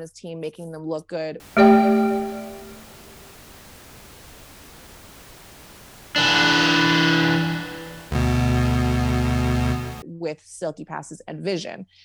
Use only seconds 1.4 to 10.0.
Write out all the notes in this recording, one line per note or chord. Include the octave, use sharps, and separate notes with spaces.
A3 G4 D5 G5
E3 D4
D2 B2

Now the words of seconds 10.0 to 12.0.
with silky passes and vision.